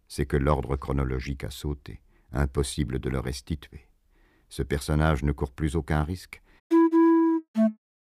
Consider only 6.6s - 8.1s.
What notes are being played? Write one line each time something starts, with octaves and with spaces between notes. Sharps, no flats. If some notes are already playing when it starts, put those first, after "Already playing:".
E4
E4
A3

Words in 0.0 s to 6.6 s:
C'est que l'ordre chronologique a sauté. Impossible de le restituer. Ce personnage ne court plus aucun risque